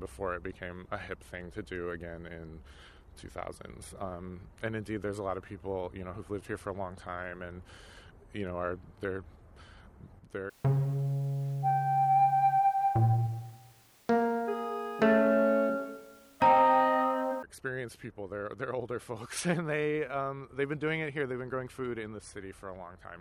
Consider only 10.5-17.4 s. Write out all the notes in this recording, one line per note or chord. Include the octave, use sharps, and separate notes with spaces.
C#3
G5
A#2
A#3
G#4
A3 C#4
C4 D#5 G5 A#5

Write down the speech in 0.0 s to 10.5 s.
before it became a hip thing to do again in 2000s. Um, and indeed, there's a lot of people you know who've lived here for a long time, and you know are they're they're